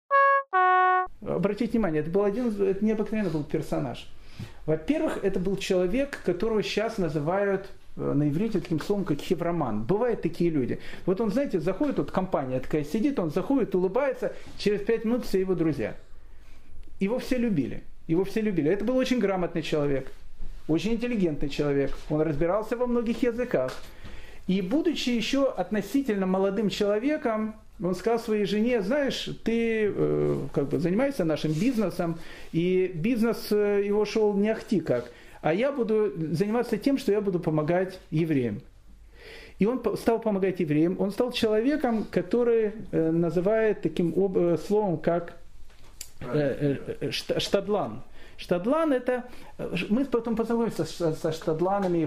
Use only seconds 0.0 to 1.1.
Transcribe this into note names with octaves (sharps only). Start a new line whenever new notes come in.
C#5
F#4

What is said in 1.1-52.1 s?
Обратите внимание, это был один это необыкновенный был персонаж. Во-первых, это был человек, которого сейчас называют э, на иврите таким словом, как хевроман. Бывают такие люди. Вот он, знаете, заходит, вот компания такая сидит, он заходит, улыбается, через пять минут все его друзья. Его все любили. Его все любили. Это был очень грамотный человек, очень интеллигентный человек. Он разбирался во многих языках. И будучи еще относительно молодым человеком, он сказал своей жене, знаешь, ты э, как бы занимаешься нашим бизнесом, и бизнес э, его шел не ахти как, а я буду заниматься тем, что я буду помогать евреям. И он стал помогать евреям, он стал человеком, который э, называет таким об, э, словом, как э, э, штадлан. Штадлан это, мы потом познакомимся со штадланами